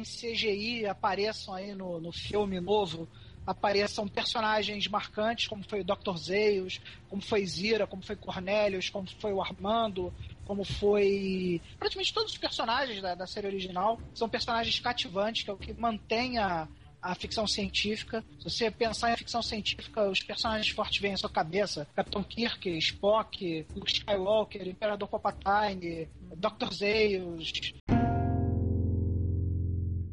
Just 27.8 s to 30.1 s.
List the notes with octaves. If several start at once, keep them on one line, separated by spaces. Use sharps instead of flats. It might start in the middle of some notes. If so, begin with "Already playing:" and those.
F1 A2 C3 A#3